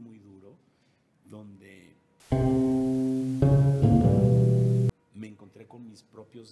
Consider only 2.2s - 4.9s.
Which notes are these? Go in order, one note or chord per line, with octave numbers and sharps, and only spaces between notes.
C3
C#3
D2 A2 A#3
B2 E3 G3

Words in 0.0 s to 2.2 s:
muy duro, donde